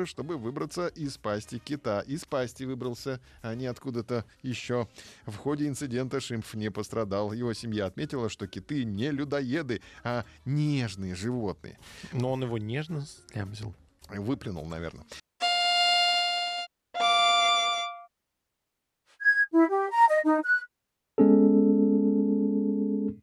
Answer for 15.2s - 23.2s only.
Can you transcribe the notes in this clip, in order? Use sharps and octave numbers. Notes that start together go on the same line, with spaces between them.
F5
F5 D6
G#6
E4
G4
A#5
D#5
D#4
F#6
G#3 B3 C#4 G#4 A4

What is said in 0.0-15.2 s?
чтобы выбраться из пасти кита. Из пасти выбрался, а не откуда-то еще. В ходе инцидента Шимф не пострадал. Его семья отметила, что киты не людоеды, а нежные животные. Но он его нежно слямзил. Выплюнул, наверное.